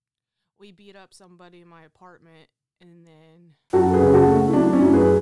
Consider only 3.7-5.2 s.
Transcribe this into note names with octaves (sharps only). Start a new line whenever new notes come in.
F#2 F#4 A4
G#4 B4
C#3
F#4 A4
A3
E4
F#3 D4
C#4 E4
F#2
G#4 B4